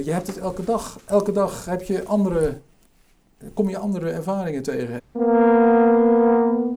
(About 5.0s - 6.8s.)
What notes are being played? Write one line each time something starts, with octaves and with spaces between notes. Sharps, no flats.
A#3 B3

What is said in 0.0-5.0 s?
Je hebt het elke dag. Elke dag heb je andere, kom je andere ervaringen tegen.